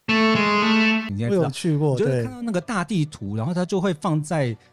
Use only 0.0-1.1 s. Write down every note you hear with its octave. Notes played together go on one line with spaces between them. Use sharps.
A3
G#3
A3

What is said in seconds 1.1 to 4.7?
你应该有去过，就是看到那个大地图，然后它就会放在。